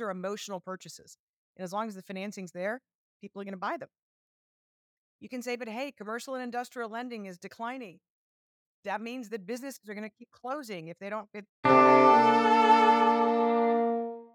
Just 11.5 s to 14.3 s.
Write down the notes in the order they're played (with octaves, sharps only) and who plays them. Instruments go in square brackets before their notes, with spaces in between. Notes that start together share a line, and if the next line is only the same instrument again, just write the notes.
[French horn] C3 [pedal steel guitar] D4 [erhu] A4
[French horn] A#3